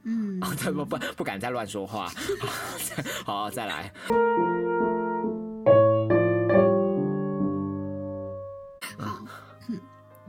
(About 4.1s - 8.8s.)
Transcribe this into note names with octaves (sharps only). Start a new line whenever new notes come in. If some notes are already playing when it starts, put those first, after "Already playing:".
Already playing: A3 A#4
F3
A3
A3
A2 C#5
F3 D5
D5
G3 C#5
D3
G2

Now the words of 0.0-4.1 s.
嗯，不不不敢再乱说话。好，再来。